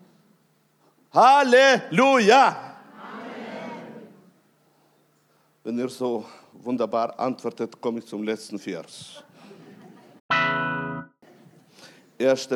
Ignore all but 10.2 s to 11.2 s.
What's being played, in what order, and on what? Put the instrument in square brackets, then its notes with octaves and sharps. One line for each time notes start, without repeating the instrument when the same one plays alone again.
[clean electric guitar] E2 C#3 B4 E5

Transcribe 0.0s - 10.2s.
Halleluja. Amen. Wenn ihr so wunderbar antwortet, komme ich zum letzten Vers.